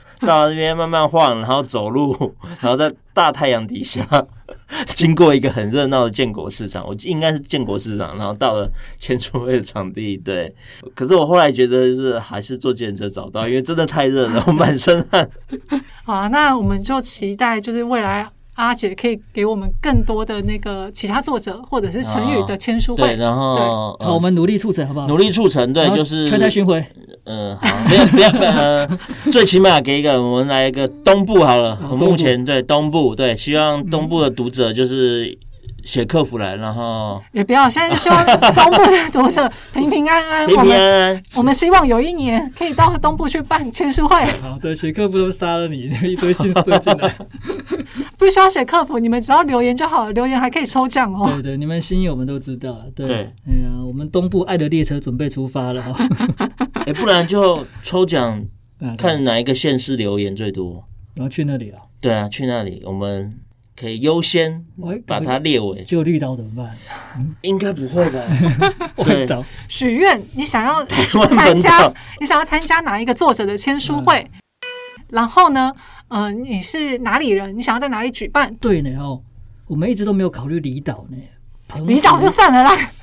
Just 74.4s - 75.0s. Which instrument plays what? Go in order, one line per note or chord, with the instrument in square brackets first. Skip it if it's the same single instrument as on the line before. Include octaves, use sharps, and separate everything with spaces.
[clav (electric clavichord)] B4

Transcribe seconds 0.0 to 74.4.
到那边慢慢晃，然后走路， 然后在大太阳底下，经过一个很热闹的建国市场，我应该是建国市场，然后到了签书会的场地。对，可是我后来觉得就是还是坐电车找到，因为真的太热了，我满身汗。好啊，那我们就期待就是未来阿姐可以给我们更多的那个其他作者或者是成语的签书对，会。然后好，我们努力促成，好不好？努力促成，对，就是全台巡回，嗯，好，不要不要，呃，最起码给一个，我们来一个东部好了。我们目前对东部，对，希望东部的读者就是写客服来，然后也不要，现在就希望东部的读者 平平安安。平平我们安安。我们希望有一年可以到东部去办签书会， 好，对，写客服都杀了你，一堆信塞进来。不需要写客服，你们只要留言就好了，留言还可以抽奖哦。对对，你们心意我们都知道了。对，对哎呀，我们东部爱的列车准备出发了哈。哎，不然就抽奖，看哪一个县市留言最多。然后去那里了，对啊，去那里我们可以优先把它列为。就绿岛怎么办？应该不会吧？我对岛许愿，你想要湾参加，你想要参加哪一个作者的签书会？